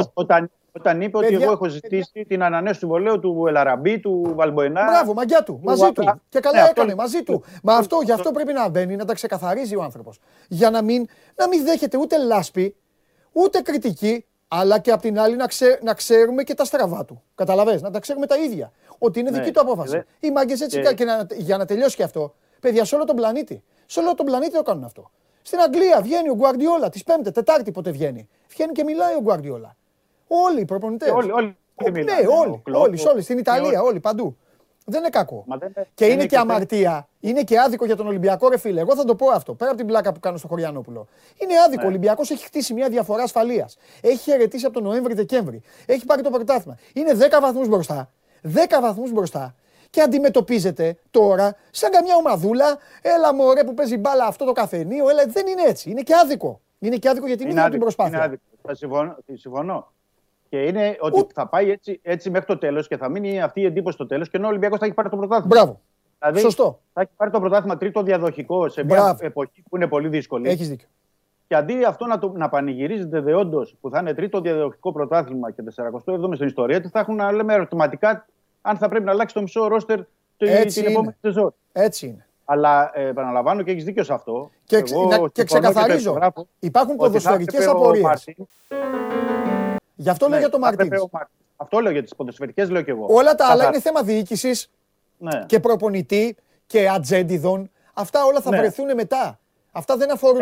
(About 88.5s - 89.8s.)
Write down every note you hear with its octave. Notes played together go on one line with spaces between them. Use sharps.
C#4
C4
A3 B3
A#3 C4
A3 B3
G3 A3